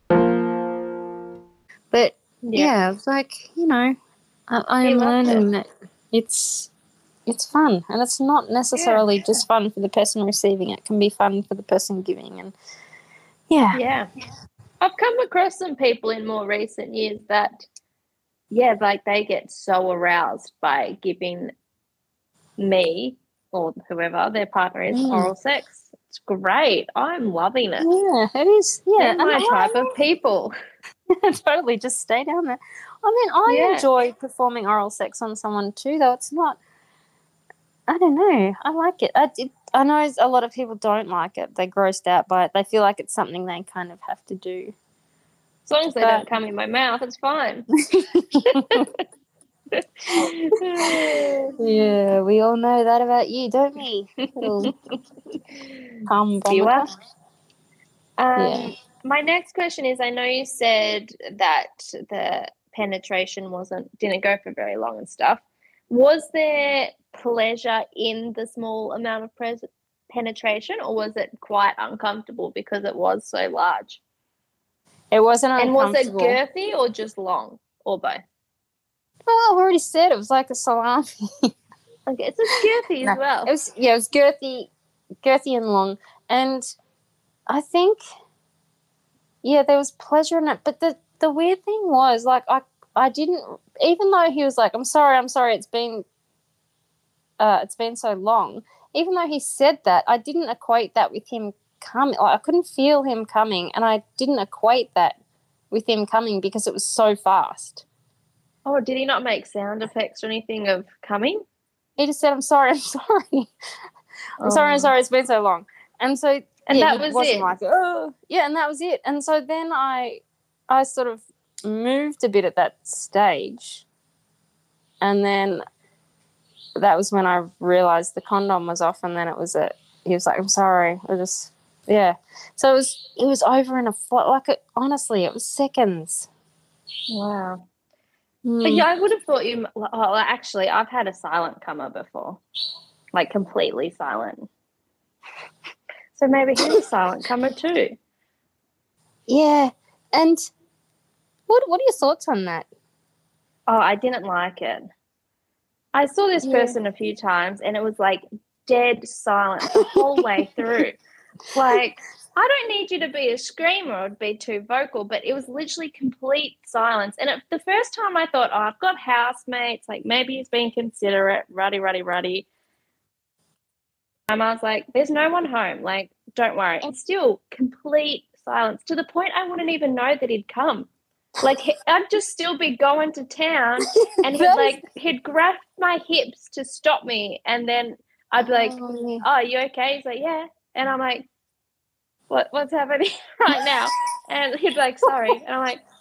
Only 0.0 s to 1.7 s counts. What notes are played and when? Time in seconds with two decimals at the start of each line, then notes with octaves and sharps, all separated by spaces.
0.10 F3 A#3